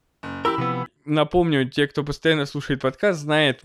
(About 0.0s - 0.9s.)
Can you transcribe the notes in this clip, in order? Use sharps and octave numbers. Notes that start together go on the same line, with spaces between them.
F#1
E3 G4 A#4 B5 E6
C3 F3 B3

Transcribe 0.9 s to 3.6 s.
напомню, те, кто постоянно слушает подкаст, знает